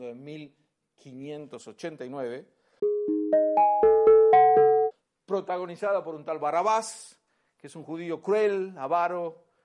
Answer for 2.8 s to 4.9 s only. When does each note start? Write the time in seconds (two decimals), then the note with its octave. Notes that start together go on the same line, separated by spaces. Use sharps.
2.82 G#4
3.08 D#4
3.33 D#5
3.57 G#5
3.83 A4
4.07 A4
4.33 F#5
4.57 A4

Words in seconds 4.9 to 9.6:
protagonizada por un tal Barabás, que es un judío cruel, avaro,